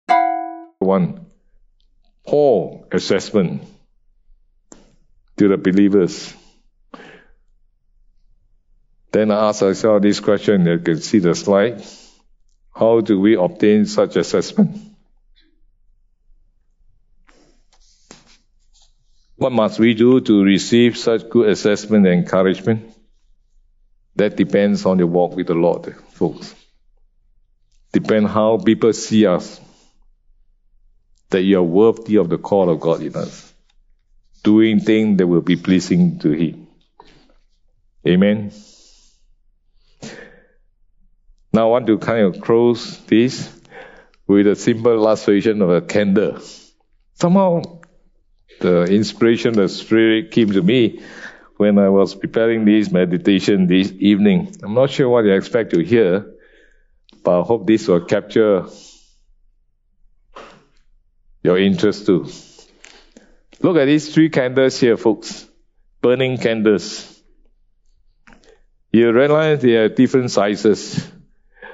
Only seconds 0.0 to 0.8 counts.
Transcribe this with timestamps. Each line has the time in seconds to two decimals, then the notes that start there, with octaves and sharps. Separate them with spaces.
0.09 E4 F5 F#5 B5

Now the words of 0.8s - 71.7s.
1, Paul assessment to the believers. Then I ask ourselves this question, you can see the slide. How do we obtain such assessment? What must we do to receive such good assessment and encouragement? That depends on your walk with the Lord, folks. Depend how people see us. That you are worthy of the call of God in us. Doing things that will be pleasing to Him. Amen. Now I want to kind of close this with a simple illustration of a candle. Somehow the inspiration, the spirit came to me when I was preparing this meditation this evening. I'm not sure what you expect to hear, but I hope this will capture your interest too. Look at these three candles here, folks. Burning candles. You realize they are different sizes